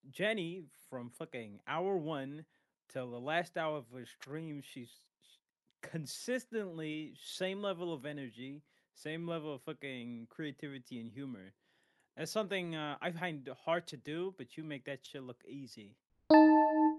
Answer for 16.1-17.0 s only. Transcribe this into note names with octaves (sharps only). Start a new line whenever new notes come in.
D#4 A5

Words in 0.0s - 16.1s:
Jenny, from fucking hour one till the last hour of her stream, she's consistently same level of energy, same level of fucking creativity and humor. That's something uh, I find hard to do, but you make that shit look easy.